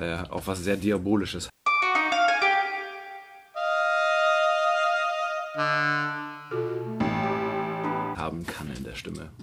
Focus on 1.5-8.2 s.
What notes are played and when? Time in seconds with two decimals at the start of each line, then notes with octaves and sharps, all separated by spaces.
1.66 D6
1.82 F#4
1.95 D#4
2.12 F5
2.28 G#5
2.42 G4
3.56 D#5 F5
5.57 D3
6.51 B2 F4 F#4 A4
6.85 A3
7.00 A1 D#4
7.23 G4
7.84 B3 D4 B4